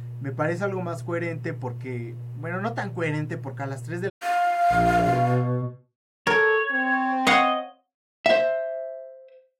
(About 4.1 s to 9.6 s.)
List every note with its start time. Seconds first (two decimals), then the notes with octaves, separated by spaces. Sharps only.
4.23 F5
4.71 A#1
5.04 B2
6.27 A4 A#4 C#5
6.71 C4
7.27 C#5 D#5 F5 F#5
8.26 C5 E5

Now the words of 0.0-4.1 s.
me parece algo más coherente porque, bueno, no tan coherente porque a las 3 de